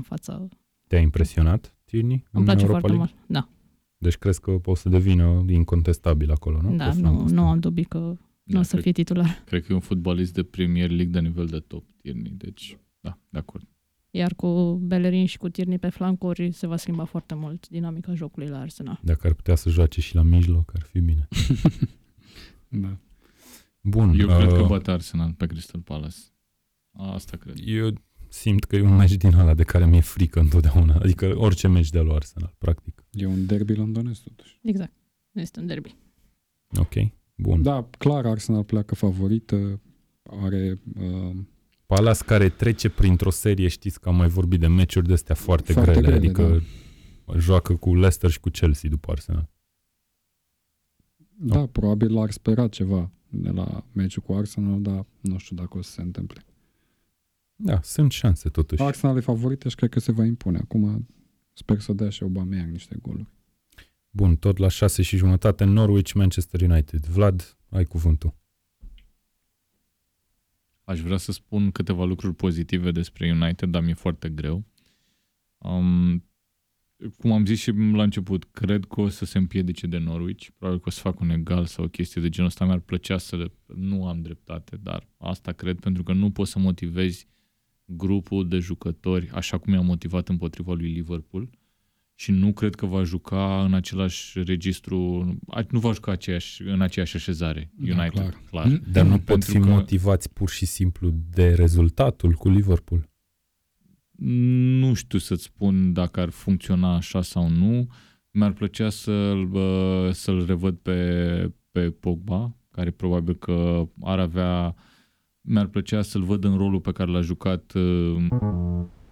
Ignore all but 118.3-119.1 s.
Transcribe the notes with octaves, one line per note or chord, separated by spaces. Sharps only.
B2
G#2
F2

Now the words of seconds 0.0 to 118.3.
fața. Te-a impresionat, Tierney, Îmi în place Europa foarte League? mult. Da, Deci crezi că o să devină incontestabil acolo, nu? da Pe nu, flancul ăsta. nu am dubii că nu Da, o să cred, fie titular. cred că e un fotbalist de Premier League de nivel de top, Tierney, deci da, de acord. Iar cu Bellerin și cu Tierney pe flancuri se va schimba foarte mult dinamica jocului la Arsenal. Dacă ar putea să joace și la mijloc, ar fi bine. Da. Bun. Eu cred că uh, bate Arsenal pe Crystal Palace. Asta cred. Eu simt că e un meci din ăla de care mi-e frică întotdeauna. Adică orice meci de la Arsenal, practic. E un derby londonez totuși. Exact. Este un derby. Ok, bun. Da. Da, clar Arsenal pleacă favorită, are uh, Palace care trece printr-o serie, știți că am mai vorbit de meciuri de astea foarte, Foarte grele, grele, adică joacă cu Leicester și cu Chelsea după Arsenal. Da, probabil ar spera ceva de la meciul cu Arsenal, dar nu știu dacă o să se întâmple. Da, sunt șanse totuși. Arsenal e favorită și cred că se va impune. Acum sper să dea și Aubameyang niște goluri. Bun, tot la 6 și jumătate, Norwich, Manchester United. Vlad, ai cuvântul. Aș vrea să spun câteva lucruri pozitive despre United, dar mi-e foarte greu. Um, cum am zis și la început, cred că o să se împiedice de Norwich. Probabil că o să fac un egal sau o chestie de genul ăsta. Mi-ar plăcea să le... nu am dreptate, dar asta cred pentru că nu poți să motivezi grupul de jucători așa cum i-a motivat împotriva lui Liverpool și nu cred că va juca în același registru, nu va juca aceeași, în aceeași așezare Da, United, clar. clar. Dar nu pot Pentru fi că- motivați pur și simplu de rezultatul cu Liverpool. Nu știu să-ți spun dacă ar funcționa așa sau nu. Mi-ar plăcea să-l, bă, să-l revăd pe, pe Pogba, care probabil că ar avea... Mi-ar plăcea să-l văd în rolul pe care l-a jucat uh,